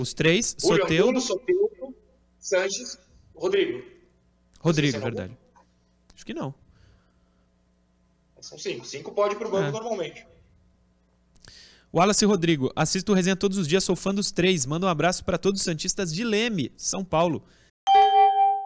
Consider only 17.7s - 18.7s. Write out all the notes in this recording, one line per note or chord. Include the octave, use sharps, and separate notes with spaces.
G5
G#4
G5